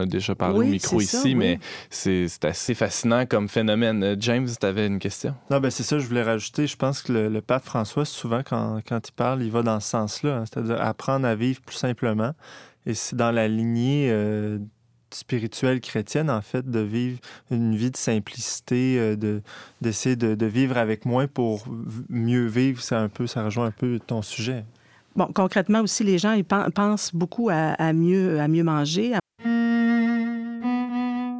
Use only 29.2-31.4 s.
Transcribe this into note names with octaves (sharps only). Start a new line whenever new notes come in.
A#3
B3
B3